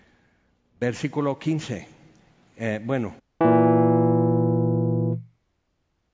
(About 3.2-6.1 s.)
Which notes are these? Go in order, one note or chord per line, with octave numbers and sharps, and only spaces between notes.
A#2 E3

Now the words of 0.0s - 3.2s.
versículo 15, eh, bueno,